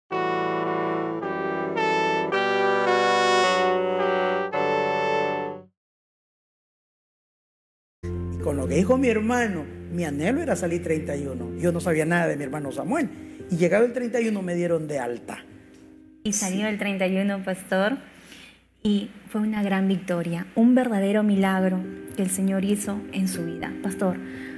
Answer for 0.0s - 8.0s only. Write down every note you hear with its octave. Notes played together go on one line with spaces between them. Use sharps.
A2 E3 G3 F#4
F#4
F#2 E3 G3 G4
A4
B2 G3 G4
F#4
G2 F#3
G4
G2 D3 F#3 A4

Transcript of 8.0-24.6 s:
Y con lo que dijo mi hermano, mi anhelo era salir 31. Yo no sabía nada de mi hermano Samuel. Y llegado el 31 me dieron de alta. Y salió el 31, pastor, y fue una gran victoria, un verdadero milagro que el Señor hizo en su vida. Pastor,